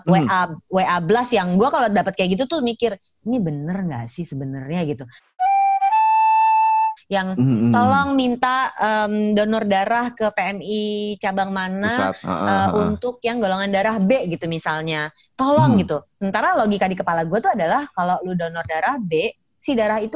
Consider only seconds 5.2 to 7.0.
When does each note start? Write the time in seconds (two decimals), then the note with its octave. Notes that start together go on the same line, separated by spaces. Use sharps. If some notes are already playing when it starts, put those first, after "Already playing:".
5.40 F#5
5.45 G5
5.81 G5
5.91 A5